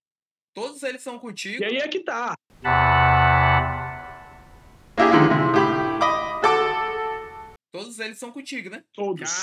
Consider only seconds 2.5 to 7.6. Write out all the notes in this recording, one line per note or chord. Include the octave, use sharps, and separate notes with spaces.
E2 C3 F#5 A5 B5
A#3 D4 E4 G4 G#4
D3 D#3 F3 G#3 E4
C3 E4
A2 G4 B5
D#5 B5 D6
F#4 A4 D6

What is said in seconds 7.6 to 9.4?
Todos eles são contigo, né? Todos.